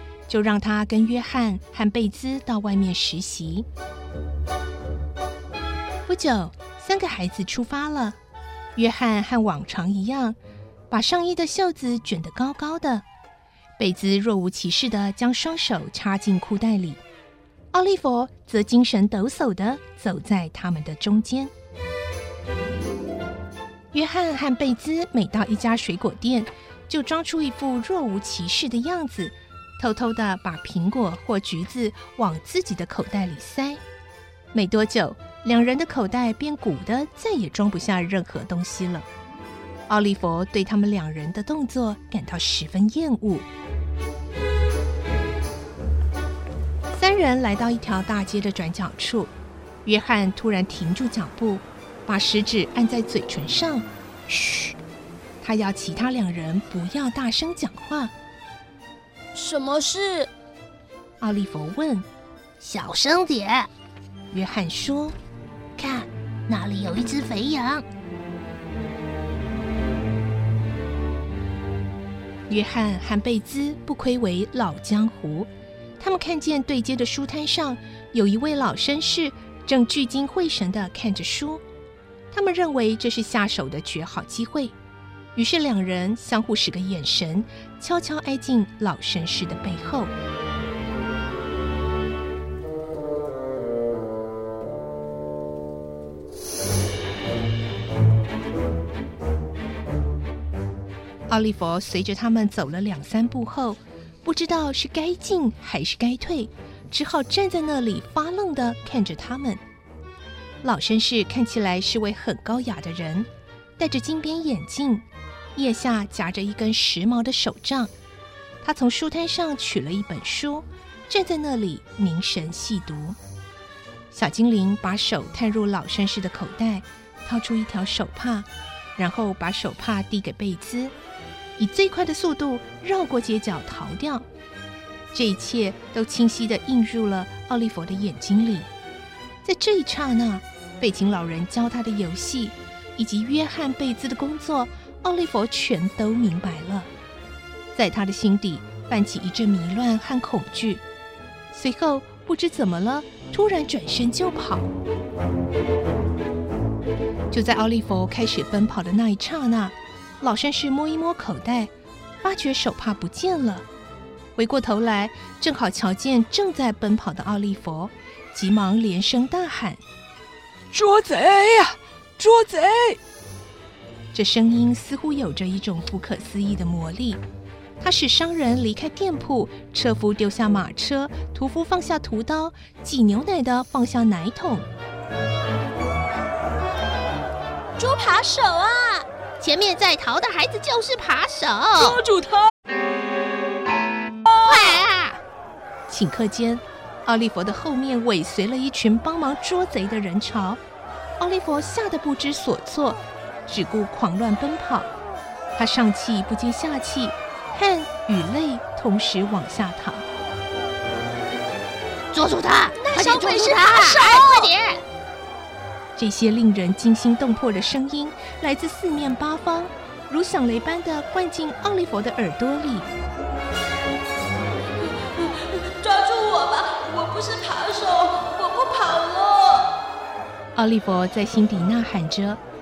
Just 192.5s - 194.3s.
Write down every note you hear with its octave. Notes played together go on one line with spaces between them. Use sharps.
G#3 B3 C4 G4 C#5
A3 B3 E4 B4 A5 A#5 C6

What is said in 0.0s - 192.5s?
就让他跟约翰和贝兹到外面实习。不久，三个孩子出发了。约翰和往常一样，把上衣的袖子卷得高高的；贝兹若无其事地将双手插进裤袋里；奥利弗则精神抖擞地走在他们的中间。约翰和贝兹每到一家水果店，就装出一副若无其事的样子，偷偷地把苹果或橘子往自己的口袋里塞。没多久，两人的口袋变鼓的再也装不下任何东西了。奥利弗对他们两人的动作感到十分厌恶。三人来到一条大街的转角处，约翰突然停住脚步，把食指按在嘴唇上，嘘，他要其他两人不要大声讲话。什么事？奥利弗问。小声点。约翰说：“看，那里有一只肥羊。”约翰和贝兹不愧为老江湖，他们看见对街的书摊上有一位老绅士正聚精会神地看着书，他们认为这是下手的绝好机会，于是两人相互使个眼神，悄悄挨进老绅士的背后。奥利弗随着他们走了两三步后，不知道是该进还是该退，只好站在那里发愣地看着他们。老绅士看起来是位很高雅的人，戴着金边眼镜，腋下夹着一根时髦的手杖。他从书摊上取了一本书，站在那里凝神细读。小精灵把手探入老绅士的口袋，掏出一条手帕，然后把手帕递给贝兹。以最快的速度绕过街角逃掉，这一切都清晰地映入了奥利弗的眼睛里。在这一刹那，费琴老人教他的游戏，以及约翰贝兹的工作，奥利弗全都明白了。在他的心底泛起一阵迷乱和恐惧，随后不知怎么了，突然转身就跑。就在奥利弗开始奔跑的那一刹那。老绅士摸一摸口袋，发觉手帕不见了。回过头来，正好瞧见正在奔跑的奥利弗，急忙连声大喊：“捉贼呀！捉贼！”这声音似乎有着一种不可思议的魔力。它使商人离开店铺，车夫丢下马车，屠夫放下屠刀，挤牛奶的放下奶桶。捉扒手啊！前面在逃的孩子就是扒手，抓住他！